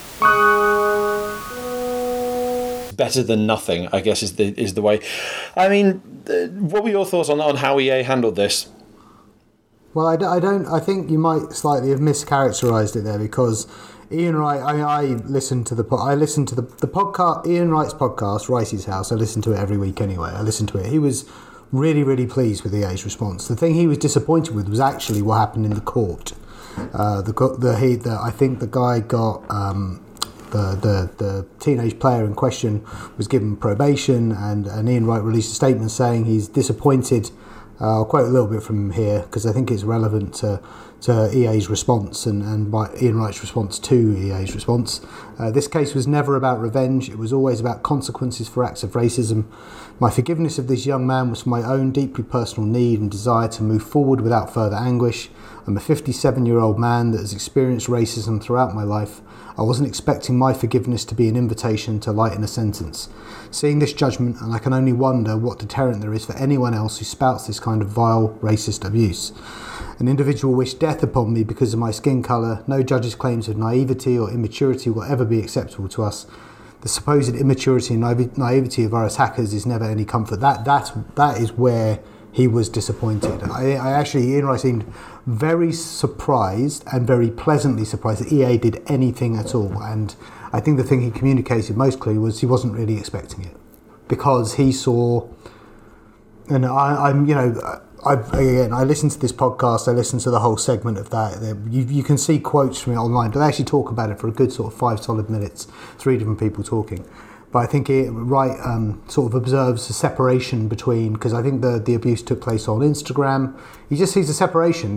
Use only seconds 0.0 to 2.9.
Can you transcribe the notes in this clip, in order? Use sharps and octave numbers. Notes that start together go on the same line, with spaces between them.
G#3 C#6 D#6 F#6
B3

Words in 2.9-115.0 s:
better than nothing. I guess is the is the way. I mean, uh, what were your thoughts on on how EA handled this? Well, I, I don't. I think you might slightly have mischaracterized it there because Ian Wright. I, I listened to the I listened to the the podcast Ian Wright's podcast, Wright's House. I listen to it every week anyway. I listen to it. He was really really pleased with EA's response. The thing he was disappointed with was actually what happened in the court. Uh, the the he the, I think the guy got um, the, the the teenage player in question was given probation, and, and Ian Wright released a statement saying he's disappointed. Uh, I'll quote a little bit from here because I think it's relevant to to EA's response and, and Ian Wright's response to EA's response. Uh, this case was never about revenge, it was always about consequences for acts of racism. My forgiveness of this young man was for my own deeply personal need and desire to move forward without further anguish. I'm a 57 year old man that has experienced racism throughout my life. I wasn't expecting my forgiveness to be an invitation to lighten a sentence. Seeing this judgment, and I can only wonder what deterrent there is for anyone else who spouts this kind of vile, racist abuse. An individual wished death upon me because of my skin colour. No judge's claims of naivety or immaturity will ever be acceptable to us. The supposed immaturity and naivety of our attackers is never any comfort. That, that's, that is where he was disappointed. I, I actually, Ian Wright seemed very surprised and very pleasantly surprised that EA did anything at all. And I think the thing he communicated most clearly was he wasn't really expecting it because he saw, and I, I'm, you know, I, again, I listened to this podcast. I listened to the whole segment of that. You, you can see quotes from it online, but they actually talk about it for a good sort of five solid minutes. Three different people talking. But I think it Wright um, sort of observes a separation between because I think the the abuse took place on Instagram. He just sees a separation.